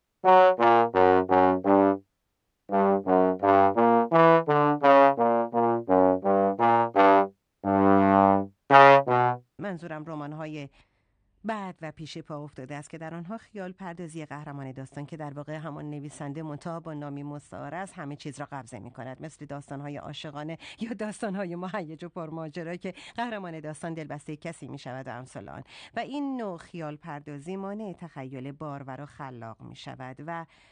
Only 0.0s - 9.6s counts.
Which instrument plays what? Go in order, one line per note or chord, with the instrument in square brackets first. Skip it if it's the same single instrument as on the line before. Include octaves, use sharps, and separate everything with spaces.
[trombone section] F#3
A#2
F#2
F#2
G2
G2
F#2
G2
A#2
E3
D3
C#3
A#2
A#2
F#2
G2
A#2
G2
G2
C#3
B2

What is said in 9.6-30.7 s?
منظورم رمان های بعد و پیش پا افتاده است که در آنها خیال پردازی قهرمان داستان که در واقع همان نویسنده منتها با نامی مستعار است همه چیز را قبضه می کند مثل داستانهای عاشقانه یا داستانهای مهیج و پرماجرا که قهرمان داستان دلبسته کسی می شود و امثال و این نوع خیال پردازی مانع تخیل بارور و خلاق می شود و